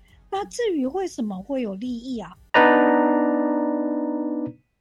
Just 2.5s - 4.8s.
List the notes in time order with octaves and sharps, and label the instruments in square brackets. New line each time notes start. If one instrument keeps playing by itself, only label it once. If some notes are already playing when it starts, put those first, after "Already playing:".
[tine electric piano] B3 D4 D#4 B4 D5 A#5